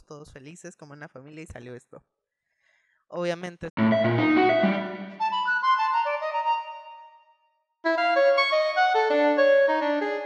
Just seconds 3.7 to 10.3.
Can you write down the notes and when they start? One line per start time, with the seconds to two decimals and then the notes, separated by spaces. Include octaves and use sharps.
3.78 A2
3.92 E5
4.04 A#2
4.18 D#4
4.36 F#4
4.49 E5
4.63 G3
5.20 A5
5.32 B5
5.47 F#6
5.62 C6
5.78 A5
5.93 A#5
6.05 D5
6.21 D#5
6.33 A#5
6.45 A#5
7.85 E4
7.98 F5
8.16 C#5
8.37 C#6
8.52 D#5
8.77 F#5
8.94 A4
9.10 D4
9.38 C#5
9.68 D#4
9.81 D4
10.01 G#4